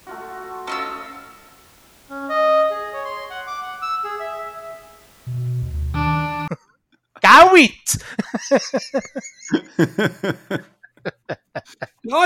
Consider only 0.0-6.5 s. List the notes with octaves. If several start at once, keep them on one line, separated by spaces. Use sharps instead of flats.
A3 F4 F#4
C#4 F4 A4 D#5 B5 E6
C#4
D#5
G#4
C#5
C6
F#5
D6
F#5
E6
G#4
E5
B2
D2
D#3 D4